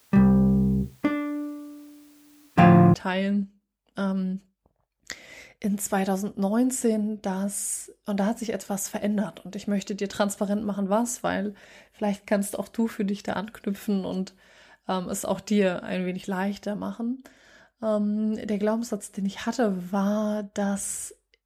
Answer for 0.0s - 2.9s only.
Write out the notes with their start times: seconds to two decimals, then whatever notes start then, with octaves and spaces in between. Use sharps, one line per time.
0.13 C2 G3
1.05 D4
2.58 A2 D3 F3 F4 F5 G5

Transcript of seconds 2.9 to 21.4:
teilen. Ähm, in 2019 das, und da hat sich etwas verändert und ich möchte dir transparent machen, was, weil vielleicht kannst auch du für dich da anknüpfen und ähm, es auch dir ein wenig leichter machen. Ähm, der Glaubenssatz, den ich hatte, war, dass